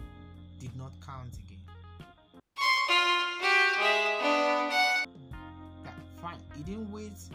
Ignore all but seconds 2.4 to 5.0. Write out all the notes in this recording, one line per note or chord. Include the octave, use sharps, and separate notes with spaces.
C6 C#6
F4
F#4 G4
G#3 E5
B3 D4
F#5